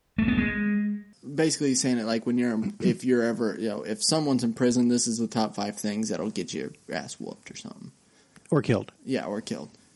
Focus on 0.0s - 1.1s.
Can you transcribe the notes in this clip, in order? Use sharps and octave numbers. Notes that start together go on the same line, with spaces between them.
A3
B3
G#3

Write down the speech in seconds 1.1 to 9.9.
basically saying it like when you're, if you're ever, you know, if someone's in prison, this is the top five things that'll get your ass whooped or something. or killed. Yeah, or killed.